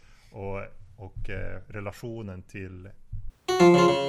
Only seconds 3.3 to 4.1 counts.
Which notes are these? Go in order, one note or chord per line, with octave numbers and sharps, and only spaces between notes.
F#4
F3 F4
C#3 F4
C#3